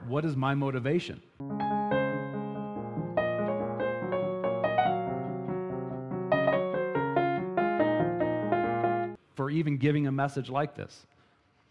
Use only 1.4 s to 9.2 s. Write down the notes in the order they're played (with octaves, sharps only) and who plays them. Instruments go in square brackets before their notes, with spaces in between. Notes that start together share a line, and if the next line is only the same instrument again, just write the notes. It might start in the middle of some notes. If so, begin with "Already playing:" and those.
Already playing: [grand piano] C#3
G#3
G#5
G#3
C#3 C5
C#3
G#3
G#3
A#2
F3
A#2 D#5
G#3
C#5
A#2
A#2 C5
F#3
C#5
F#3
A#2 C#5
A#2 D#5
F#5
F#3 F5
C3
F#3
F#3
C3
C3
F#3
C#3 D#5
D#5
F#3 C#5
F#3 C5
C#3 A#4
C#3 F4
F#3
G#3 F4
A#2 D#4
F3 F4
A#2 D#4
G#3
F4
A#2
G#3 F4